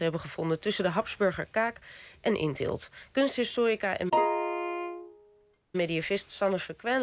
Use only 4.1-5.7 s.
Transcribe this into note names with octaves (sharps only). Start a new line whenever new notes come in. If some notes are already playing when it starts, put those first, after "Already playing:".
F4 G#4 D#5 A#5